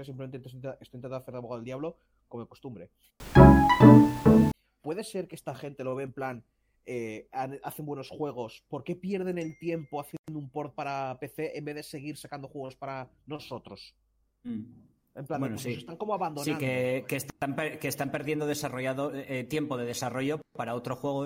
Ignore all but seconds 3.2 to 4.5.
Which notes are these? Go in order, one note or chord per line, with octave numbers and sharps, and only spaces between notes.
C#2 C#3 F#3 C#4 E4 G#5
B5
B2 A3 D4 A5
E2 D3 A3